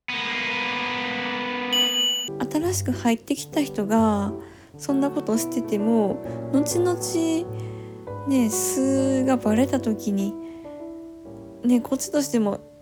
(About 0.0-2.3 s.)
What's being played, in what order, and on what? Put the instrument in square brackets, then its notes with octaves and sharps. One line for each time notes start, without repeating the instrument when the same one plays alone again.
[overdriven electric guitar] A#3 B3
[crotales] F#7